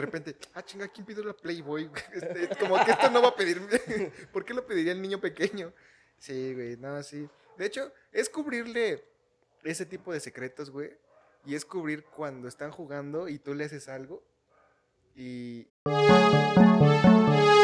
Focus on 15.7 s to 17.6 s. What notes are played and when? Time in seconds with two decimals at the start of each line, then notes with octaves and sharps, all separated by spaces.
15.86 D3 G#4
16.09 F#3 A3
16.33 D3
16.57 F#3 A3
16.80 D3 A4
17.04 F#3 A3
17.28 D3 G#4